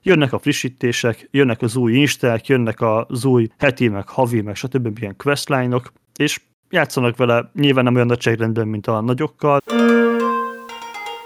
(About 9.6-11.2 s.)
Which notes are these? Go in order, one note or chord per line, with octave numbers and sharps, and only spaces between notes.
A#3 D5
D#5
D5
C5
A#4
A#4
G#4
A#4